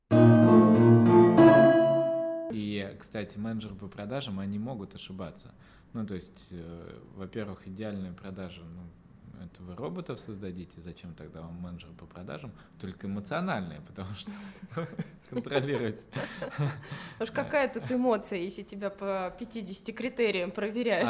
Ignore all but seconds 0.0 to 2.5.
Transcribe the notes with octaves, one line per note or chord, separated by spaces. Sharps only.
A#2 D#4
F3
A3
A#2
F3 A3
C#3 E4